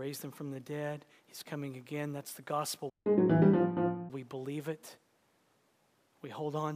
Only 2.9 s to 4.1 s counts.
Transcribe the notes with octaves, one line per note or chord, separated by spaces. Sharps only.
G#3
F#3
E3
G3
F3
F3